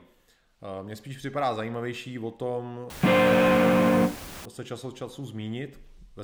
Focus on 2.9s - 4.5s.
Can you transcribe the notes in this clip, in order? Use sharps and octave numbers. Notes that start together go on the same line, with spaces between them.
F#3 A#3 D4 C5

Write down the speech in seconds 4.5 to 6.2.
se čas od času zmínit ve